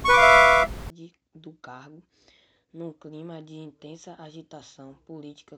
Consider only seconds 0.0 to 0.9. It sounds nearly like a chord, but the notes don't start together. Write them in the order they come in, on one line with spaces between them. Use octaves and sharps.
C#6 B4 D6 F5 E5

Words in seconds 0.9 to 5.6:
de, do cargo num clima de intensa agitação política